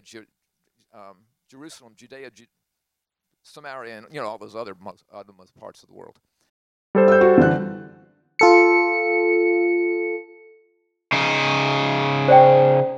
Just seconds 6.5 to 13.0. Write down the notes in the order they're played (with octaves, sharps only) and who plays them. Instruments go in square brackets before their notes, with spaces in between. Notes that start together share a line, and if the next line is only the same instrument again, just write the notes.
[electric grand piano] G3 A4 C5
[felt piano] E6 G6
F#4
D3 E3 F#6
[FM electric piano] F4 A4 C#7
[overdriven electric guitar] C#3 D#4
[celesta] C5 D5 G5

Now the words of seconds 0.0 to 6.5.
Ju- um, Jerusalem, Judea, Ju- Samaria, and you know all those other other parts of the world.